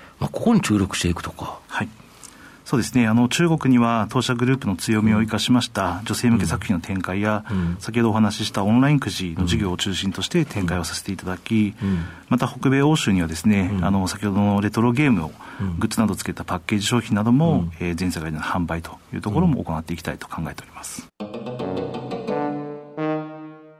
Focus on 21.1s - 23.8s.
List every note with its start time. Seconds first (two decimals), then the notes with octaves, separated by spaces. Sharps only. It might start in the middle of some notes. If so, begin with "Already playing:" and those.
21.20 G#2
21.34 A#2
21.46 B2
21.59 F#2 A#2 D3
21.77 B2 D#3
21.94 A#2 D3
22.11 F#3 A#3
22.28 D3 G#3 B3
22.97 D#3